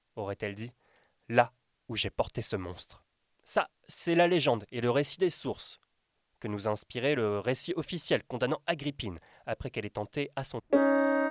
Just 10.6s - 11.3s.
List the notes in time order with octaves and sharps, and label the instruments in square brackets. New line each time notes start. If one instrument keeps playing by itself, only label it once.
[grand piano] C#4 [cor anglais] D#4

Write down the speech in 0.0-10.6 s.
aurait-elle dit, là où j'ai porté ce monstre. Ça, c'est la légende et le récit des sources, que nous a inspiré le récit officiel condamnant Agrippine après qu'elle ait tenté à son